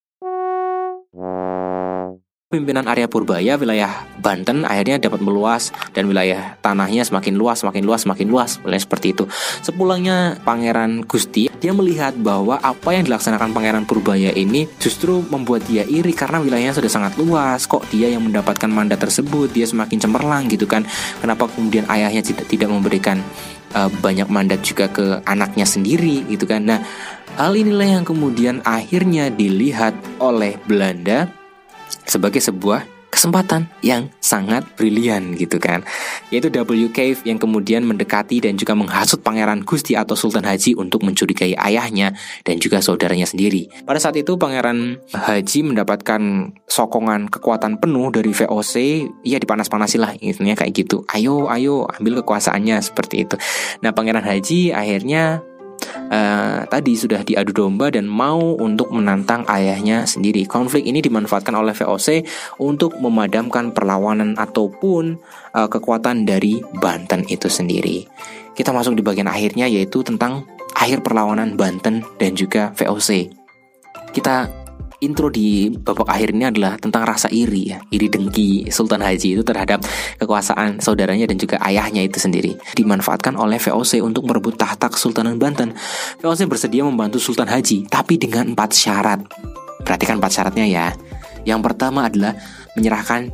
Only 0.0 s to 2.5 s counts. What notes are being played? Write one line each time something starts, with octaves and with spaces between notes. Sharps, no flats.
F#4
F#2